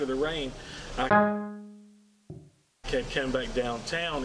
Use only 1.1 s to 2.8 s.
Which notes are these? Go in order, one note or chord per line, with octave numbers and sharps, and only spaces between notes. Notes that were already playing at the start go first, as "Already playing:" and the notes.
G#3 G#5